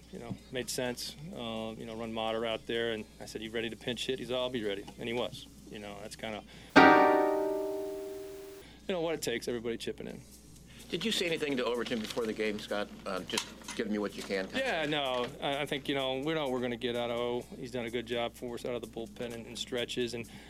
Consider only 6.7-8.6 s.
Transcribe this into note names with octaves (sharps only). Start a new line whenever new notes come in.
D4 D#4 F#4 G4 A#4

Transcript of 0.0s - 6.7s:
you know, made sense. Uh, you know, run Motter out there." And I said, "You ready to pinch hit?" He's, "I'll be ready," and he was. You know, that's kind of,